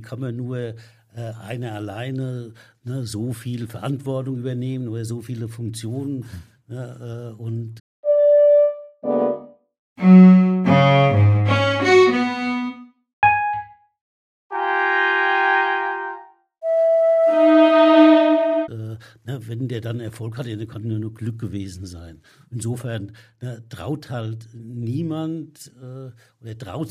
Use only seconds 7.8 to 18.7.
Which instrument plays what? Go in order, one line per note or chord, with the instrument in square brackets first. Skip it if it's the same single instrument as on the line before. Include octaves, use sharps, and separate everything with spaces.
[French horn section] D5
D2 G#3 A#3 B3 D5
[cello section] F#3
C#3
G#2
C#4
F#4
B3
[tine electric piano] G#5
[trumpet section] F4 G4 G5 G#5 A#5
[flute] E5
[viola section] D#4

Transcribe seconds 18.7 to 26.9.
äh, na, wenn der dann Erfolg hat, dann kann nur, nur Glück gewesen sein. Insofern na, traut halt niemand äh, oder traut